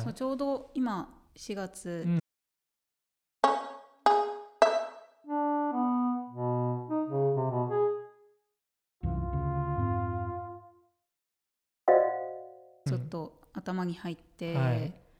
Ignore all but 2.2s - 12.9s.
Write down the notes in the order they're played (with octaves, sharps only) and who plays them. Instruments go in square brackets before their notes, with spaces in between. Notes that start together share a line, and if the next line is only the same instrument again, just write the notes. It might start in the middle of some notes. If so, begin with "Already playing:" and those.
[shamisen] C#4
G#4
E5
[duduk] D4
B3
B2
D#4
C#3
C3
B2
G#4
[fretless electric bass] C2 F#2 E3 [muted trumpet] F4
[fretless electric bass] D2 C#3
F2 G#2 C4
[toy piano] F#4 C5 D5 D#5 F5 F#5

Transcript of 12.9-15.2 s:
ちょっと頭に入って、はい。